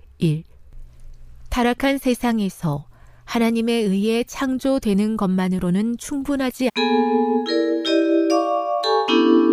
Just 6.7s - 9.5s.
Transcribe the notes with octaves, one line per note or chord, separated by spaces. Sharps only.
A#3 B3 G#4 A4 G#5
E4 G#4 A#4 D5
E4 G4 D5 D#5
D5 F5 C#6 D6
G4 A4 G#5 A#5 C#6
B3 C#4 D4 E4 G4 A4